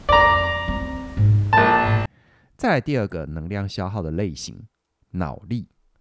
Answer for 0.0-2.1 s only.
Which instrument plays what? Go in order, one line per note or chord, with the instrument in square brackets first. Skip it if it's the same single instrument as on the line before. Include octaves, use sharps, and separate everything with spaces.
[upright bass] F2 [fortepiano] D5 A#5
[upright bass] C4
G#2
[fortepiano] A#1 A5
[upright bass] A2